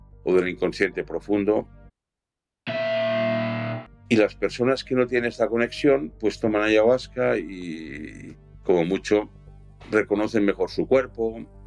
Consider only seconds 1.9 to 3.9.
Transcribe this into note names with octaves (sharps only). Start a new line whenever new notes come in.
A#2 E5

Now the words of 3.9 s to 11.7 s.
Y las personas que no tienen esta conexión, pues toman ayahuasca y como mucho reconocen mejor su cuerpo,